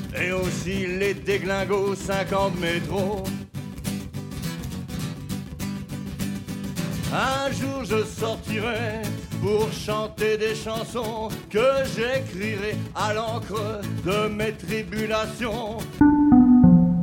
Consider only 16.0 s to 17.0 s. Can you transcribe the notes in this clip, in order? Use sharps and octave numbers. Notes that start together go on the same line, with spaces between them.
D4
B3
F3